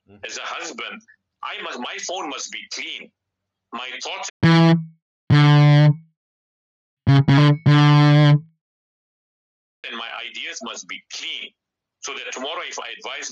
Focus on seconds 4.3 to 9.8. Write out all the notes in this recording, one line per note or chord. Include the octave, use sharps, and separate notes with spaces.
E3
D3
C#3
C#3
D3
D3